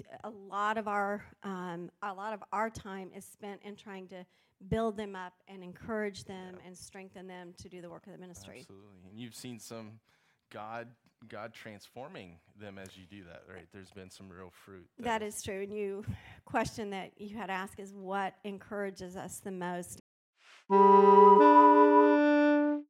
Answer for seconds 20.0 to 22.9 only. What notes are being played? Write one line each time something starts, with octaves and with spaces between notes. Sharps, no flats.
G3 G#4 B5
D4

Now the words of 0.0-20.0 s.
a lot of our um, a lot of our time is spent in trying to build them up and encourage them and strengthen them to do the work of the ministry. Absolutely. And you've seen some God God transforming them as you do that, right? There's been some real fruit. That is true. And you question that you had asked is what encourages us the most.